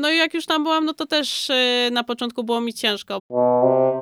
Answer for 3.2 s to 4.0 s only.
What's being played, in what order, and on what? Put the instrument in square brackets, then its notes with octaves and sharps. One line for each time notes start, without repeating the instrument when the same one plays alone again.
[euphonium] B2
C3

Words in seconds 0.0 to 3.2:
No i jak już tam byłam, no to też e, na początku było mi ciężko,